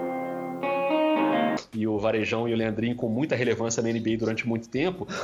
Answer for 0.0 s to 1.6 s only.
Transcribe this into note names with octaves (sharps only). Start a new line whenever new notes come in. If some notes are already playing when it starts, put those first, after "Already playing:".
Already playing: F2 C#3 F3 C4
C#4
D#4
C#2 C3 D#3 C#4
A#3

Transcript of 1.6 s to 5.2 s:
e o Varejão e o Leandrinho com muita relevância na NBA durante muito tempo,